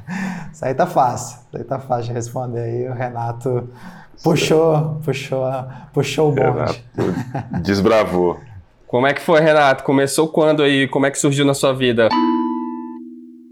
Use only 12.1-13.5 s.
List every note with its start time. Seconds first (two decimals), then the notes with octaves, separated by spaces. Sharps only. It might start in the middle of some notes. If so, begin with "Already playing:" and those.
12.11 B3 D#4 E4 A5 B5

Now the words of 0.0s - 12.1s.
Isso aí tá fácil. Isso aí tá fácil de responder aí. O Renato puxou, puxou, puxou o bonde. Renato desbravou. Como é que foi, Renato? Começou quando aí? Como é que surgiu na sua vida?